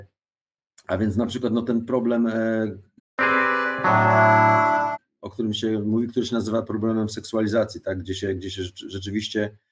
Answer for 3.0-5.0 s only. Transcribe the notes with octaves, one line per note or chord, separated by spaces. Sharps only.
C4 G4 G#4 B4 D5
A2 F#3 D4
D4 E4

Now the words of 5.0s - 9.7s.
o którym się mówi, który się nazywa problemem seksualizacji, tak, gdzie, się, gdzie się rzeczywiście